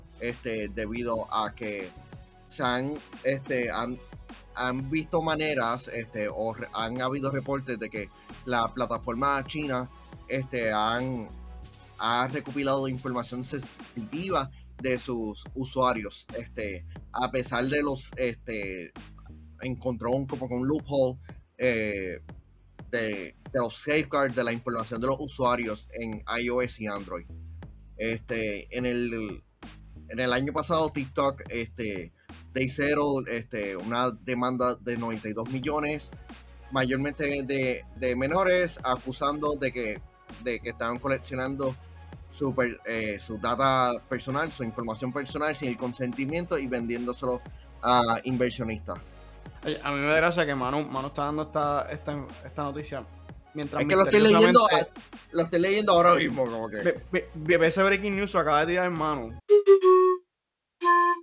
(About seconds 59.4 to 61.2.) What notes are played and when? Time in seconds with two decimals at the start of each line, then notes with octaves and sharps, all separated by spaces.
59.48 G#4
59.66 G4
59.81 F#4
60.81 F4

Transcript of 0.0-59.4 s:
este, debido a que se han, este, han, han visto maneras este, o han habido reportes de que la plataforma china este, han ha recopilado información sensitiva de sus usuarios. Este, a pesar de los, este, encontró un, como un loophole eh, de, de, los safeguards de la información de los usuarios en iOS y Android. Este, en el, en el año pasado TikTok, este, Day Zero, este, una demanda de 92 millones, mayormente de, menores, acusando de que, de que estaban coleccionando su, eh, su data personal, su información personal sin el consentimiento y vendiéndoselo a inversionistas. A mí me da gracia que Manu, Manu está dando esta, esta, esta noticia Mientras es que lo estoy, leyendo, eh, lo estoy leyendo ahora mismo. Como que. Be, ese breaking news lo acaba de tirar en mano.